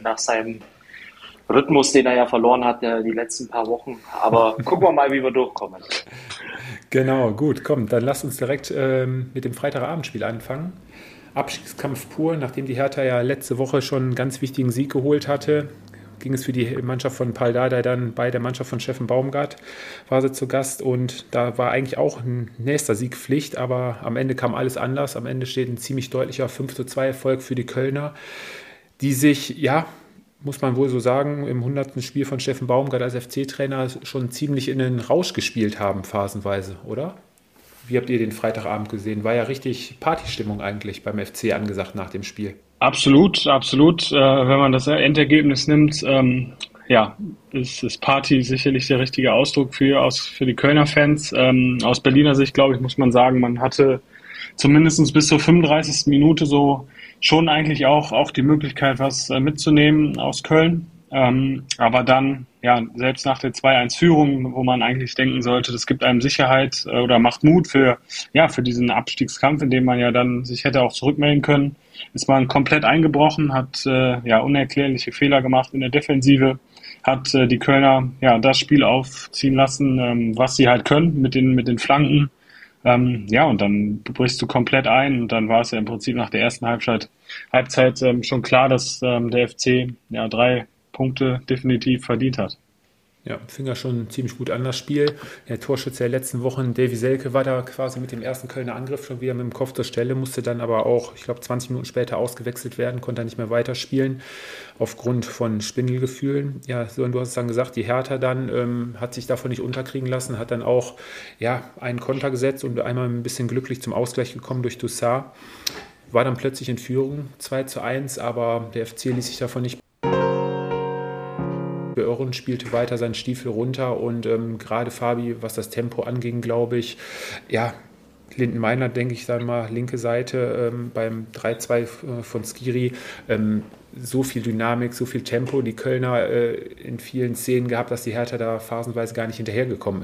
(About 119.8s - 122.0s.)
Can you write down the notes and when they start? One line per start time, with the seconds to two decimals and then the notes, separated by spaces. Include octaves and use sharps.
120.03 C#3 F#3 A#4
120.13 C5
120.21 A#4
120.71 A#4
121.38 C#3 F3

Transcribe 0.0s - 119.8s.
nach seinem Rhythmus, den er ja verloren hat die letzten paar Wochen. Aber gucken wir mal, wie wir durchkommen. Genau, gut, komm, dann lass uns direkt ähm, mit dem Freitagabendspiel anfangen. Abstiegskampf pur, nachdem die Hertha ja letzte Woche schon einen ganz wichtigen Sieg geholt hatte ging es für die Mannschaft von Paul Dardai dann bei der Mannschaft von Steffen Baumgart, war sie zu Gast und da war eigentlich auch ein nächster Sieg Pflicht, aber am Ende kam alles anders. Am Ende steht ein ziemlich deutlicher 5 zu 2 Erfolg für die Kölner, die sich, ja, muss man wohl so sagen, im 100. Spiel von Steffen Baumgart als FC-Trainer schon ziemlich in den Rausch gespielt haben, phasenweise, oder? Wie habt ihr den Freitagabend gesehen? War ja richtig Partystimmung eigentlich beim FC angesagt nach dem Spiel. Absolut, absolut. Äh, wenn man das Endergebnis nimmt, ähm, ja, ist, ist Party sicherlich der richtige Ausdruck für, aus, für die Kölner Fans. Ähm, aus Berliner Sicht, glaube ich, muss man sagen, man hatte zumindest bis zur 35. Minute so schon eigentlich auch, auch die Möglichkeit, was äh, mitzunehmen aus Köln. Ähm, aber dann, ja, selbst nach der 2-1-Führung, wo man eigentlich denken sollte, das gibt einem Sicherheit äh, oder macht Mut für, ja, für diesen Abstiegskampf, in dem man ja dann sich hätte auch zurückmelden können, ist man komplett eingebrochen, hat äh, ja unerklärliche Fehler gemacht in der Defensive, hat äh, die Kölner ja das Spiel aufziehen lassen, ähm, was sie halt können mit den, mit den Flanken. Ähm, ja, und dann brichst du komplett ein und dann war es ja im Prinzip nach der ersten Halbzeit, Halbzeit ähm, schon klar, dass ähm, der FC ja drei Punkte definitiv verdient hat. Ja, fing ja schon ziemlich gut an das Spiel. Der Torschütze der letzten Wochen, Davy Selke, war da quasi mit dem ersten Kölner Angriff schon wieder mit dem Kopf zur Stelle, musste dann aber auch, ich glaube, 20 Minuten später ausgewechselt werden, konnte nicht mehr weiterspielen aufgrund von Spindelgefühlen. Ja, so, du hast es dann gesagt, die Hertha dann ähm, hat sich davon nicht unterkriegen lassen, hat dann auch ja, einen Konter gesetzt und einmal ein bisschen glücklich zum Ausgleich gekommen durch Dussard war dann plötzlich in Führung 2 zu 1, aber der FC ließ sich davon nicht